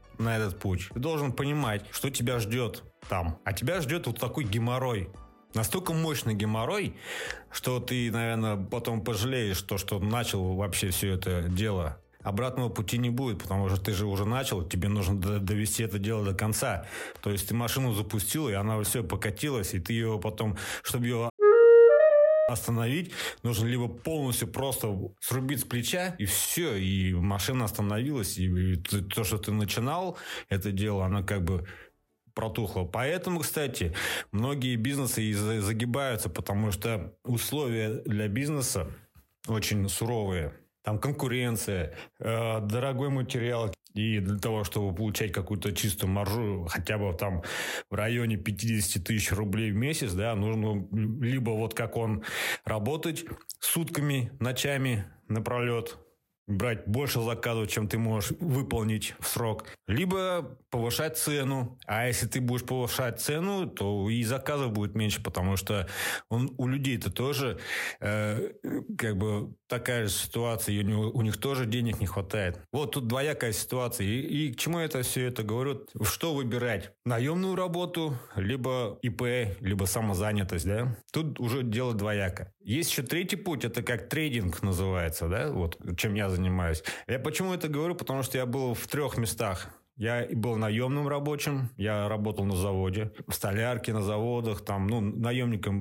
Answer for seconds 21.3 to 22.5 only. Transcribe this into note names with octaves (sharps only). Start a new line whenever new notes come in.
G#4
A#4
D5
D#5
D5
D#5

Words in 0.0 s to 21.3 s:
на этот путь, ты должен понимать, что тебя ждет там. А тебя ждет вот такой геморрой настолько мощный геморрой, что ты, наверное, потом пожалеешь то, что начал вообще все это дело. Обратного пути не будет, потому что ты же уже начал, тебе нужно довести это дело до конца. То есть ты машину запустил, и она все покатилась, и ты ее потом, чтобы ее